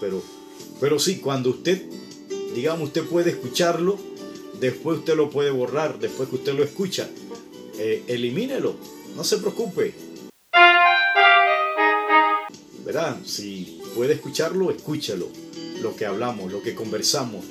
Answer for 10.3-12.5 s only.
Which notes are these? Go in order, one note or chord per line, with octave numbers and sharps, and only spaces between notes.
F4 F5
G5
G4 F5
D#5
D#4 G#4
D#4 G#4